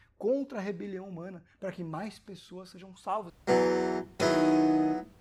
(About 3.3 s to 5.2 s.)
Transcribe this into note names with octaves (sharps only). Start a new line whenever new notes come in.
E2 E3 F#3
D#3 F#3 B3 D#4 E4 G#4